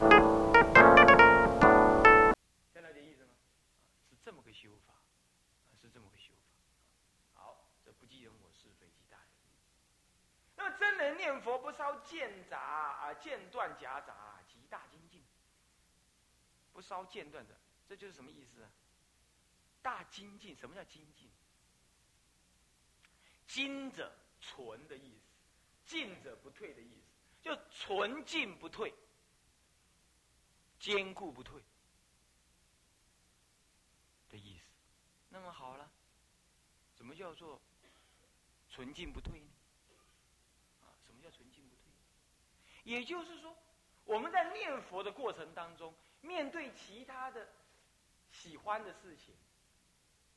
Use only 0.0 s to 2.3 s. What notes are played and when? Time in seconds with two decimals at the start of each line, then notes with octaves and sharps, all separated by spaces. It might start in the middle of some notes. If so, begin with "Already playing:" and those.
Already playing: A2 E3 G3 A#3 D4
0.11 G#4
0.54 A#4
0.75 A#2 F3 A3 C#4 C5
0.97 D5
1.08 C#5
1.19 A#4
1.62 A2 F#3 B3 D4
2.05 A4